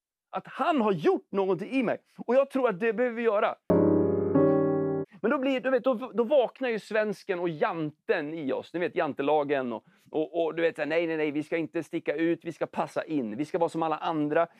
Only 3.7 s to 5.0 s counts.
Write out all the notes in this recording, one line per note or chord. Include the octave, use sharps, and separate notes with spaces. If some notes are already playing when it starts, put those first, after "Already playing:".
Already playing: G2 F3 G#3 C#4 D#4
D#3 G3 C#4